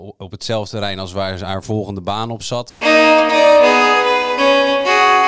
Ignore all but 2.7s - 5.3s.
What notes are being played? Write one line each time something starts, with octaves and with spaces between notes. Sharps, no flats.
A#3 D#4
D#4 D5
B3 G#4
B4
C#4
F#4 G#4